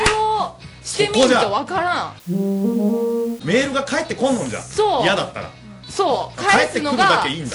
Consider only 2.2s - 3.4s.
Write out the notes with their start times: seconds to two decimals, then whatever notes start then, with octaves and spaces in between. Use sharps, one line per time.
2.26 F3
2.33 G3
2.64 A#3
2.77 G#3
2.89 A#3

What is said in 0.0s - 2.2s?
メールをしてみるとわからん。